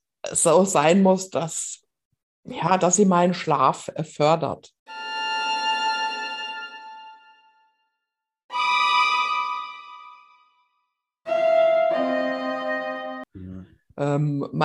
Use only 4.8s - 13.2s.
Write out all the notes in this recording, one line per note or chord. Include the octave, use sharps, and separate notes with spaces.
A5 F6
B5 D6 D#6
E5 F5
C4 D#5